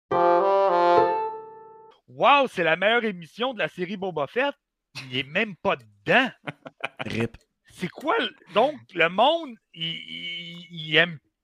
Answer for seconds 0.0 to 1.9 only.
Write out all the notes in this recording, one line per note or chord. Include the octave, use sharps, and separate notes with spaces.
F3 G4
G3
F3
A4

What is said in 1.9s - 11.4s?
Waouh, c'est la meilleure émission de la série Boba Fett. Il est même pas dedans. Rip. C'est quoi? le- Donc, le monde, il, il, il aime